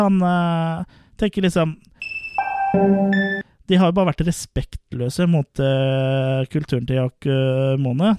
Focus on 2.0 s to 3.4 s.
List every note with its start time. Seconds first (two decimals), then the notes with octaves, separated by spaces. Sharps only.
2.02 E7
2.38 G5
2.74 G3
3.13 A6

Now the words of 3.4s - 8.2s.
De har jo bare vært respektløse mot uh, kulturen til Jack uh, Mone.